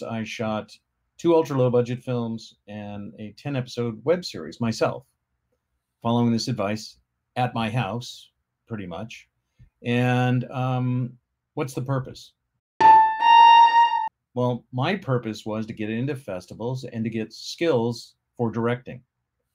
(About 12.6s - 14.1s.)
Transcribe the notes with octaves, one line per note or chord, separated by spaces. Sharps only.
A5
A#5